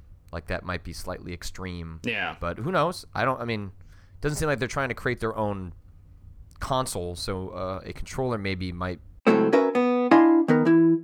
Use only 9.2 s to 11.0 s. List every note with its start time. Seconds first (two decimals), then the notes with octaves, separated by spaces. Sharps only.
9.27 C#2 A2 F#3 A3 C4
9.53 C#4 F#4 A#4 B4 E5
9.75 B3
10.11 D4 E4 D#5 F5 G#5 C6
10.48 D#3 B3 A#4
10.65 E3 E4